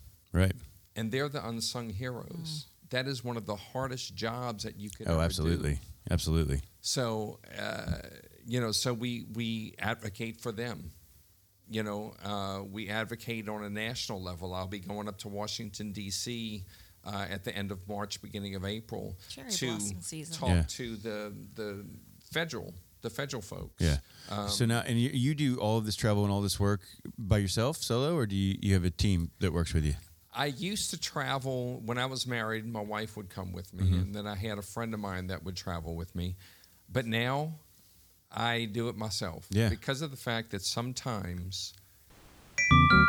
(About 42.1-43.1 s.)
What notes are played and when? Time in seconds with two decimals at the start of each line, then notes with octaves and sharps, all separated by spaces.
42.58 B6 D7
42.71 E2 C#3 B3 D6
42.90 D2 F#3 B3 F6